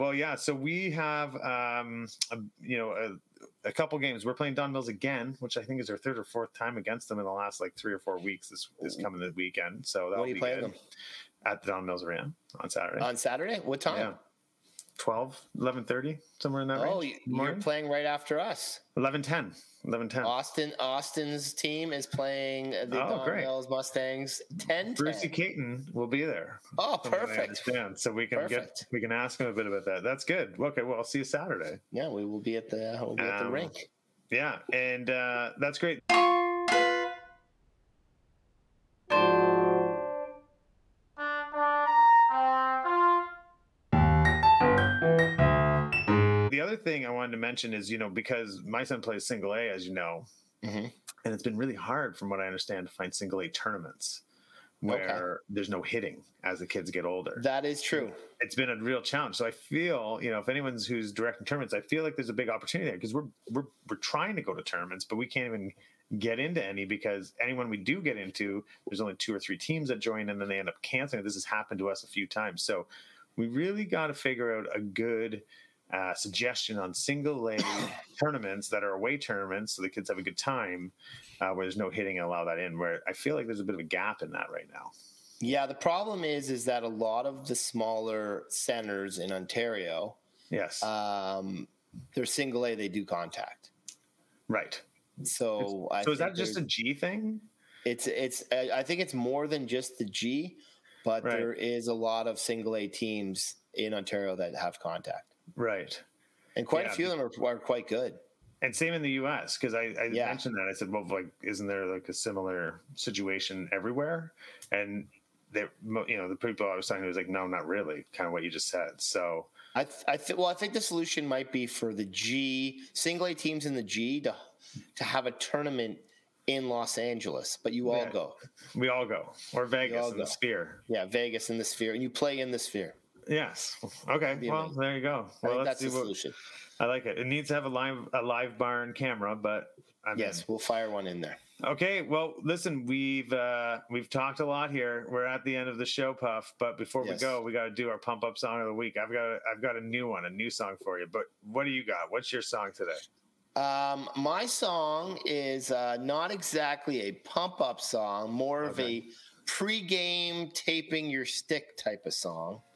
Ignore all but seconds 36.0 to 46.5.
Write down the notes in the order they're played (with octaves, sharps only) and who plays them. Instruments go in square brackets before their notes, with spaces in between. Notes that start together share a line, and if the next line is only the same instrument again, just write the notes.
[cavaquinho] F4 C#6
F4 B4
[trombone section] G#2 F3 F#4 [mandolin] D4 C5
[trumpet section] D4
D4
A#5
C4
F4
[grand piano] D#2
A#6
A5
G1
G6
E3
A#6
D2
E7
G#2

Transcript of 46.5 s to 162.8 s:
The other thing I wanted to mention is, you know, because my son plays single A, as you know, Mhm. and it's been really hard, from what I understand, to find single A tournaments where there's no hitting as the kids get older. That is true. it's been a real challenge. So I feel, you know, if anyone's who's directing tournaments, I feel like there's a big opportunity there because we're we're we're trying to go to tournaments, but we can't even get into any because anyone we do get into, there's only two or three teams that join and then they end up canceling. This has happened to us a few times. So we really got to figure out a good uh, suggestion on single lane tournaments that are away tournaments so the kids have a good time uh, where there's no hitting and allow that in where i feel like there's a bit of a gap in that right now Yeah, the problem is is that a lot of the smaller centers in Ontario, yes um, they're single A. They do contact. right So, I so is that just a g thing It's it's. I think it's more than just the G, but Right. there is a lot of single A teams in Ontario that have contact, right and quite Yeah, a few of them are, are quite good. And same in the U.S. because I, I Yeah. mentioned that I said, well, like, isn't there like a similar situation everywhere? And mo- you know, the people I was talking to was like, no, not really. Kind of what you just said. So I th- I th- well, I think the solution might be for the G single A teams in the G to to have a tournament in Los Angeles, but you all Yeah. go. we all go or Vegas all in the. Sphere. Yeah, Vegas in the Sphere, and you play in the Sphere. Yes. Okay. Well, amazing. there you go. I Well, that's the what solution. I like it. It needs to have a live a LiveBarn camera, but I'm Yes, in. we'll fire one in there. Okay, well, listen, we've uh, we've talked a lot here. We're at the end of the show, Puff. But before we go, we got to do our pump up song of the week. I've got a, I've got a new one, a new song for you. But what do you got? What's your song today? Um, my song is uh, not exactly a pump up song, more of a pre-game taping your stick type of song.